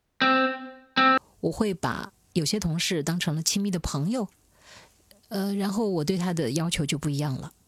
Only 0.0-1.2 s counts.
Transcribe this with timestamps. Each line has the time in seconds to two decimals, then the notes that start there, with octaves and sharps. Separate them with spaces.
0.22 C4
0.97 C4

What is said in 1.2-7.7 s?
我会把有些同事当成了亲密的朋友。呃，然后我对他的要求就不一样了，